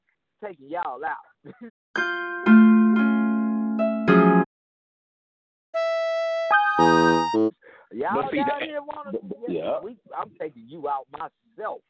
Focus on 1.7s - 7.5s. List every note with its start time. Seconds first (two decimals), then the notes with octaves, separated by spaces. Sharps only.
1.96 F4 G6
2.46 A3 F4
2.96 C#4 F4
3.79 E5
4.08 F3 F#3 C#4 F4 G#4
5.74 E5
6.51 G#5 D#6 G6
6.78 E2 A#5
7.34 A2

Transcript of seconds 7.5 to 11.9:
y'all see, down that, here want to? Yeah. We, I'm taking you out myself.